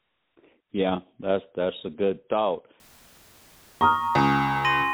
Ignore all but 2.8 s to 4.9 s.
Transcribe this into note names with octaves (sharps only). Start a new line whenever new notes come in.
A#5 C#6 D#6 F6
C#2 G#5
C6 A#6 D#7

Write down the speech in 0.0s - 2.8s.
Yeah, that's that's a good thought.